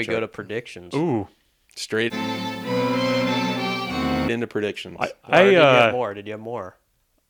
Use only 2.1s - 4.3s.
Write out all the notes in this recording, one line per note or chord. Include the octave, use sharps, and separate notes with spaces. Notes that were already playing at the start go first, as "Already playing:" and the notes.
Already playing: A2 F#3 C4 A4 A5
B2 F#3 C4 B4 B5
C5 C6
A4 A5
G4 G5
E2 D#3 A3 C4 F#4 F#5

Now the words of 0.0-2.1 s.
depth go to predictions. Ooh, straight